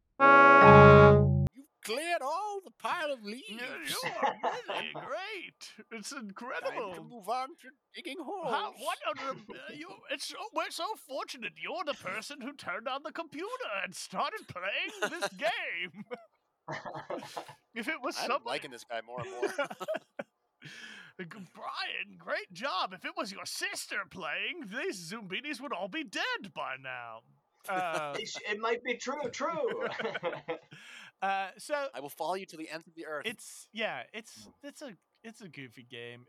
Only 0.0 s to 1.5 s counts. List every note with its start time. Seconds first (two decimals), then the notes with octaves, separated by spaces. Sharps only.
0.21 E2 C#4
0.61 F2 C#3 G3 G#3